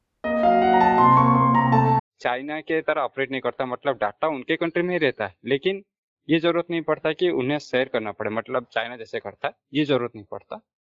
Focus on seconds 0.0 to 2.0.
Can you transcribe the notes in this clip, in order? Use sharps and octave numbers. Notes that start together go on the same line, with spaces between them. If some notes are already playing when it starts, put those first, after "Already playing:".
A#3 D#5
F#3 F5
F#3 F#5
A#5
F#3 A5
C3 C6
A#3 C#6
A#3 C6
C3 A#5
A3 A5